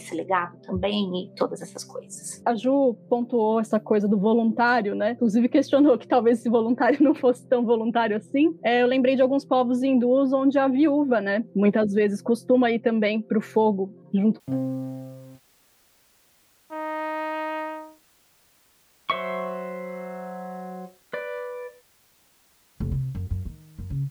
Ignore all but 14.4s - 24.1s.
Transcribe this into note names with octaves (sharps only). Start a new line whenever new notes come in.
C3 C4
D#4
F#3 C5 E5 C#6
B4 D5
F1
C3
F#2
F#2
D#3
F#2
C#3